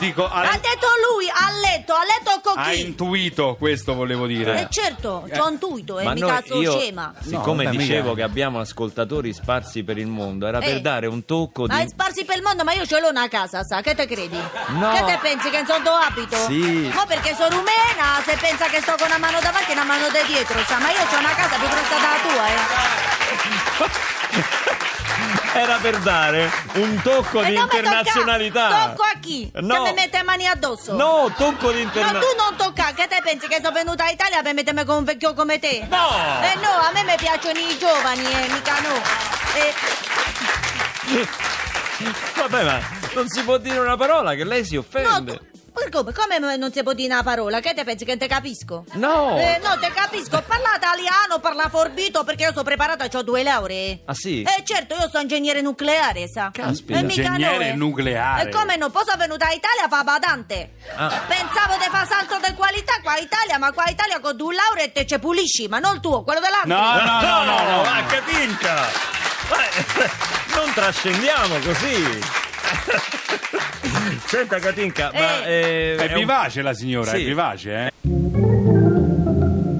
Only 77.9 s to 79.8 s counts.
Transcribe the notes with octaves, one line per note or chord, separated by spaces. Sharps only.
D2 C#3 F3
A2 G3 C#5
A4
A#4
A2 E3 G3 A4
G4
F4
E2 D3 F3
F2 C#3 G3 E4
F4
D3 F3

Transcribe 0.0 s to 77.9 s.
Dico, ha, Ha detto lui, ha letto, ha letto con ha intuito, questo volevo dire. Eh certo, c'ho intuito, e Ma mica sono io, scema. siccome No, dicevo che abbiamo ascoltatori sparsi per il mondo, era per Eh. dare un tocco Ma hai di. sparsi per il mondo, ma io ce l'ho una casa, sa? Che te credi? No. Che te pensi che non so dove abito? Sì. No, perché sono rumena, se pensa che sto con una mano davanti e una mano da dietro, sa? Ma io ho una casa più grossa della tua, eh. Era per dare un tocco E di internazionalità. tocca- Tocco a chi? No. Che mi mette mani addosso? No, tocco di Ma internazionalità. tu non tocca, che te pensi che sono venuta in Italia per mettermi con un vecchio come te? No! Eh no, a me mi piacciono i giovani, eh, mica no. Eh, Vabbè, ma non si può dire una parola che lei si no, offende. tu- ma come, come non si può dire una parola? Che te pensi che te capisco? No! Eh, no, te capisco, parla italiano, parla forbito perché io sono preparata, ho due lauree. Ah, sì? Eh certo, io sono ingegnere nucleare, sa. Caspita. Eh, Ingegnere no, eh. nucleare. E come no? Poi sono venuta in Italia fa badante. Ah. Pensavo di fare salto di qualità qua in Italia, ma qua in Italia con due lauree te ci pulisci, ma non il tuo, quello dell'altro. No, no, no, no, no. ma Katinka! Ma- Non trascendiamo così. Senta Katinka, ma eh, È un- vivace la signora, Sì, è vivace, eh?